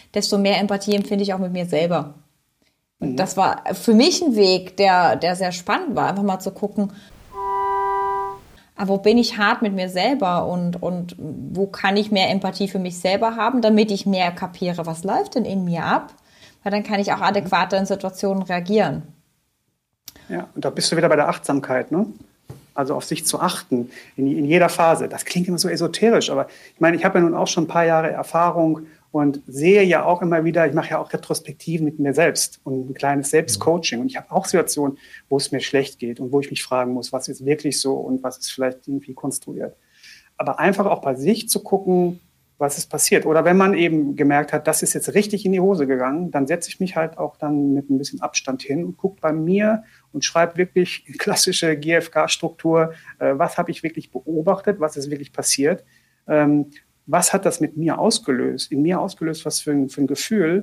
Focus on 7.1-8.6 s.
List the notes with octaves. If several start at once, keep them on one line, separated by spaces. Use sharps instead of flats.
G4 B5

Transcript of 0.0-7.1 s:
desto mehr Empathie empfinde ich auch mit mir selber. Und mhm. das war für mich ein Weg, der, der sehr spannend war, einfach mal zu gucken,